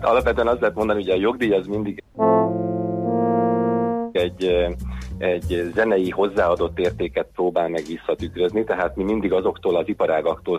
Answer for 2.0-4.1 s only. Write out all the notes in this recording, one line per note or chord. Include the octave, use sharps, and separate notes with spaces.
A2 F3 A3 C4
A#3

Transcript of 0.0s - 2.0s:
alapvetően azt lehet mondani, hogy a jogdíj az mindig